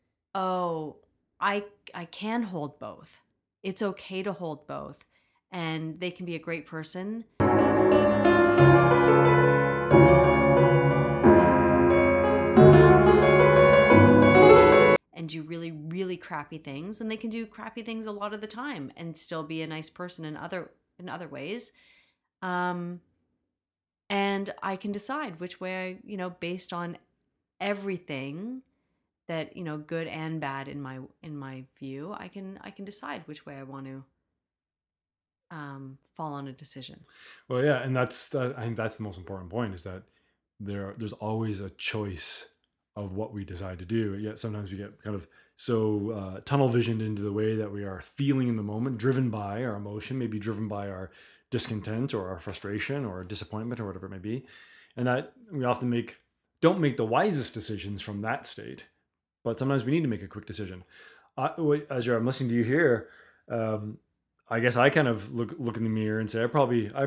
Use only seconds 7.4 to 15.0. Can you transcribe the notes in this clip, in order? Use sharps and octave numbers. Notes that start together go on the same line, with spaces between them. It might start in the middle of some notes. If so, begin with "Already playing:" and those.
Already playing: A1 G#2 F#3 C#4 F#4 A4
D4
D4
F4
C#2 C#3 F3 F4
D5
B4
A4
B4
D2 C#3 F3 C#5
D5
C#5
B4
D5
F2 F3 G#3
C#5
G#4
D2 D3 G#3 F#4
F4
F#4
G#4
C#5
B4
C#5
C#5
G#1 G#2 F3 B3 B4
C#5
F#4
G#4
A4
B4
C#5
B4